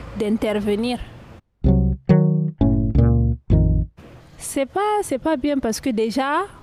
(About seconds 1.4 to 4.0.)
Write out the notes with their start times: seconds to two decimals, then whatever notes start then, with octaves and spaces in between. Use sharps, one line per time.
1.64 C2 C3 F#3
2.09 D#3 F#3
2.61 F#1 A2 C#4
2.95 C#2 A#2
3.50 A1 F2 D#3